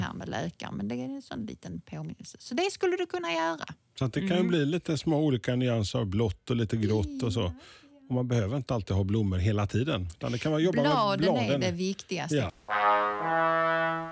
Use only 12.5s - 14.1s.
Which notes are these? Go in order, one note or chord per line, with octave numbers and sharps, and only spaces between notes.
G#2
E3